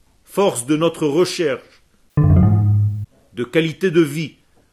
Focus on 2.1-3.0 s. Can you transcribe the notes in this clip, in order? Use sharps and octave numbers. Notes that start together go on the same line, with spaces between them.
D3
G2
F#2
F3
G#2